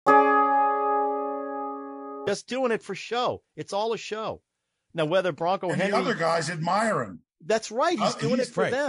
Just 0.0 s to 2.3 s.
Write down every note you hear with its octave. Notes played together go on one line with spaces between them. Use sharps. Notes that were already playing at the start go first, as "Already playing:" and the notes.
C#4 G#4 D5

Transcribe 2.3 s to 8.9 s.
just doing it for show. It's all a show. Now, whether Bronco And Henry, the other guys admire him. That's right. He's Uh, doing he's- it for right. them.